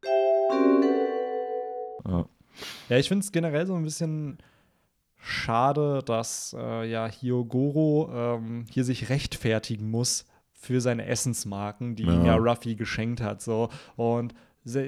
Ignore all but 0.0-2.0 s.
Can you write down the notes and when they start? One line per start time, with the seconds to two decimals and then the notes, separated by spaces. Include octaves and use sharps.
0.03 G4 C5 E5 G5
0.49 C4 C#4 F#4 G4 A#4 D5
0.82 A4 B4 F#5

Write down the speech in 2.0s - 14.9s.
Ja. Ja, ich finde es generell so ein bisschen schade, dass äh, ja Hyogoro ähm, hier sich rechtfertigen muss für seine Essensmarken, die ihm Ja. ja Ruffy geschenkt hat. So. Und